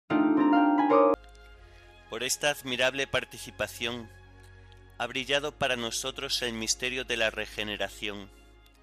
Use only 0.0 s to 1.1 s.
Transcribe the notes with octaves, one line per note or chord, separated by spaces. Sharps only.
A3 D4 D#4 F4 G4
C4 A5 A#5
F5 G5
G#5 B5
A#4 C5 C#5 D#5 D6 D#6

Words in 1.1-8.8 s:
Por esta admirable participación ha brillado para nosotros el misterio de la regeneración,